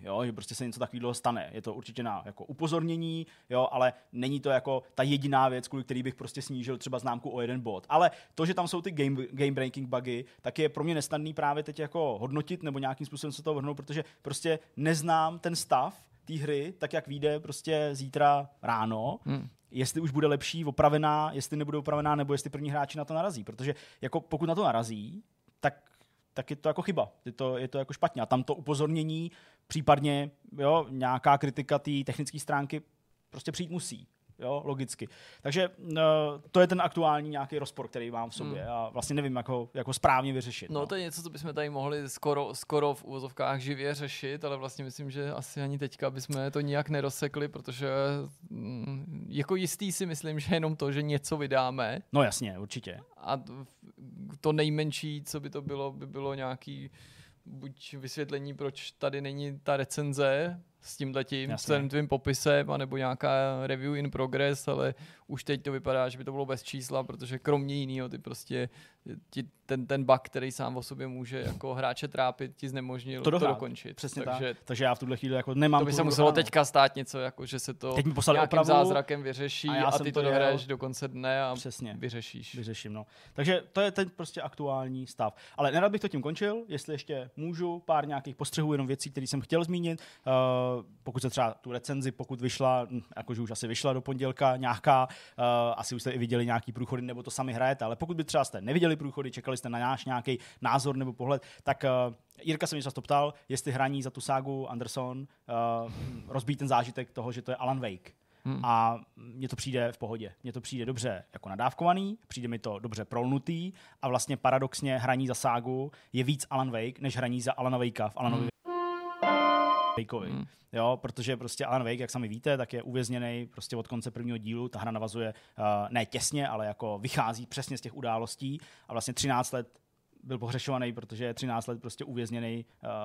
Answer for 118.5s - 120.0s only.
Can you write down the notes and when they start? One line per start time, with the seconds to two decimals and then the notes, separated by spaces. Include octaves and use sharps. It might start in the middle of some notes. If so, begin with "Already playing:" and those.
118.67 F4
119.22 D4 D#5 F5 C6